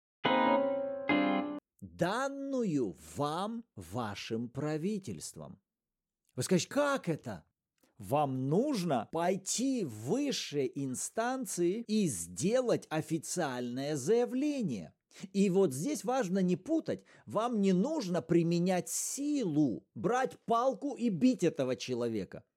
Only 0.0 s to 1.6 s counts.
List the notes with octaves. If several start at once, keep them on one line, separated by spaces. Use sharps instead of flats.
A#3 C4 D#4 G#4 B4
C#4
G3 C4 D4 F4 G#4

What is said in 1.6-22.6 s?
данную вам вашим правительством. Вы скажете, как это? Вам нужно пойти в высшие инстанции и сделать официальное заявление. И вот здесь важно не путать. Вам не нужно применять силу, брать палку и бить этого человека.